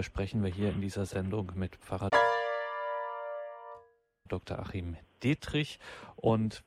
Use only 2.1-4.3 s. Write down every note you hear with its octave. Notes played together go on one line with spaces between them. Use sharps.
A#4 D5 F5 B5 G#6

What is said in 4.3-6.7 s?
Dr. Achim Dietrich. Und